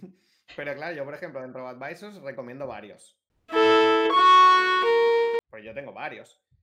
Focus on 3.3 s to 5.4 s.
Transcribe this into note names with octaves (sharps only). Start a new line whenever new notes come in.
E4 A4
F#4 C#6
A#4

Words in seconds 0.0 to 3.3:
Pero claro, yo, por ejemplo, en RoboAdvisors recomiendo varios.